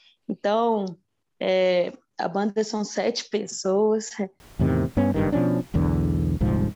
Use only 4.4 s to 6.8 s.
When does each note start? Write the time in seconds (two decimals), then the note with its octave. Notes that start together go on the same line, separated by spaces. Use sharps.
4.59 E2 A2 C3 D#3
4.97 G2 B3 C#4
5.14 F#1 G2 D#3
5.32 B2 F3 C#4 D4
5.74 E1 B1 E2 D3
6.41 D#1 C2 G#2 F3